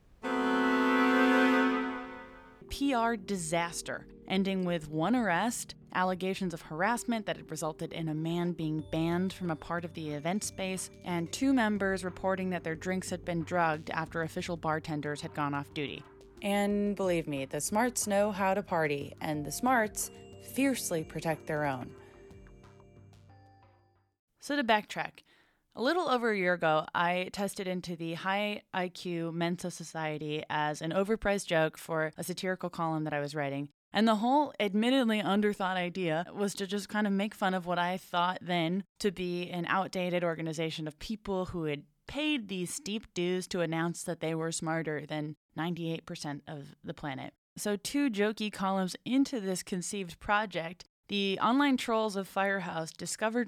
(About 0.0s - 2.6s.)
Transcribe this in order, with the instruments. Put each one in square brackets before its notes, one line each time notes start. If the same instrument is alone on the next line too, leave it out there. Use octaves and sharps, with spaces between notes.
[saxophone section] F#3 A3 B3 C4